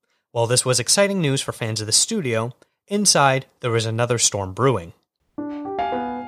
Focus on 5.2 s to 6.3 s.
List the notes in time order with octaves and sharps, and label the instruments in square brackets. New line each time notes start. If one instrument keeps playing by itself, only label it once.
[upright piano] D4
G4
[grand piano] F5 G#5
[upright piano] B3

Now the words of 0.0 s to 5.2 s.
While this was exciting news for fans of the studio, inside there was another storm brewing.